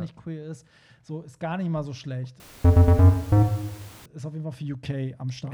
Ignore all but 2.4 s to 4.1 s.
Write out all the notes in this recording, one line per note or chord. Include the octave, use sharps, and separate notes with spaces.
F2
F2
F2
F#2
G#2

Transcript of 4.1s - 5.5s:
Ist auf jeden Fall für UK am Start.